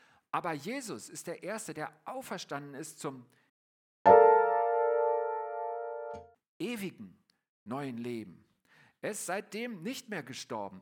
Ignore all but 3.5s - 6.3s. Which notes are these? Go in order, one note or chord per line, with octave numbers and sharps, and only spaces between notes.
A4 A#4 D5 F5 A5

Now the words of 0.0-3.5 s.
Aber Jesus ist der Erste, der auferstanden ist zum